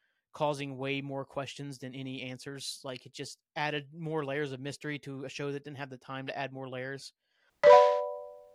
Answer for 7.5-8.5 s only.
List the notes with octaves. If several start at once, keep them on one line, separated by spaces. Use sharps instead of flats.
B4 D5 F#5 B5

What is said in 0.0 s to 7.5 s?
causing way more questions than any answers. Like it just added more layers of mystery to a show that didn't have the time to add more layers.